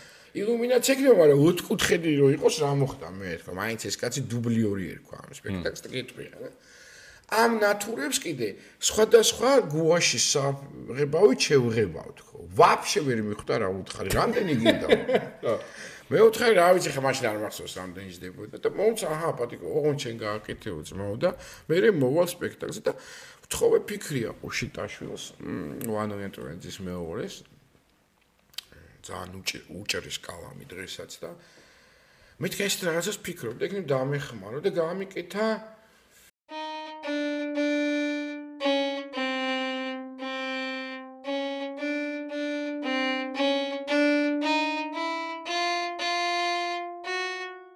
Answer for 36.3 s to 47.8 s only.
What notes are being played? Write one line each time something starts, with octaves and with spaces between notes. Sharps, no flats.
D#4
D4
D4
C#4
C4
C4
C#4
D4
D4
C4
C#4
D4
D#4
E4
F4
F4
F#4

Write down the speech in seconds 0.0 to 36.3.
ილუმინაცია იქნება, მაგრამ ოთხკუთხედი რო იყოს რა მოხდა მე თქო, მაინც ეს კაცი დუბლიორი ერქვა ამ სპექტაკლს და კითხვია და ამ ნატურებს კიდე სხვადასხვა გუაში საღებავი შევღებავ თქო. ვაფშე ვერ მიხვდა რა უთხარი, რამდენი გინდა? მე უთხარი რა ვიცი ხა მაშინ არ მახსოვს რამდენი ჟდებოდა და მომცა აჰა პატიკო, ოღონ ჩვენ გააკეთეო ძმაო და მე მოვალ სპექტაკლზე და თხოვე ფიქრია. ყუშიტაშვილს ვანოენტურენძის მეორეს ძალიან უჭერის კალამი დღესაც და მეთქე ეს რაღაცას ფიქრობ და ეგნებ დამეხმარო და გამიკეთა